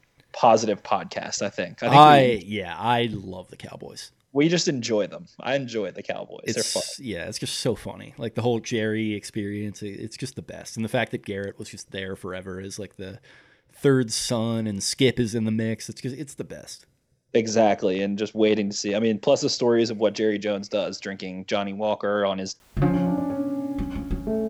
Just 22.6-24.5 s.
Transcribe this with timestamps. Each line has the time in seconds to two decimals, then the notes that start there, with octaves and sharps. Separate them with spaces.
22.77 D3
22.82 F3 C#4
22.93 C#4
23.06 D4
23.18 D4
23.30 C#4
23.78 F#3
23.95 F3
24.11 F#3
24.27 A3